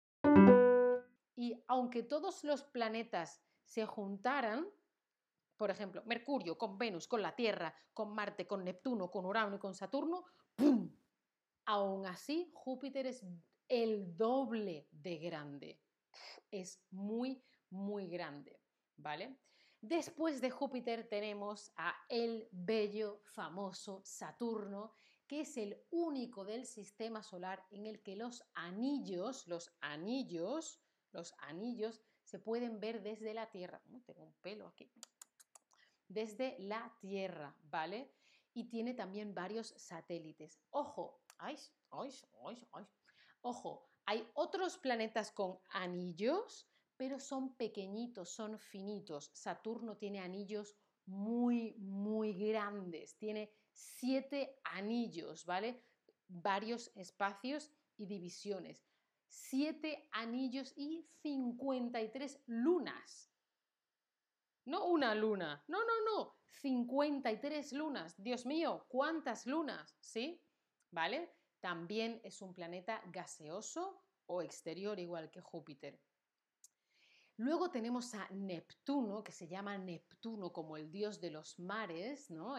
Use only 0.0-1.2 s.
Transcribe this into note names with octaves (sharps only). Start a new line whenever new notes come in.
D4
G3
B3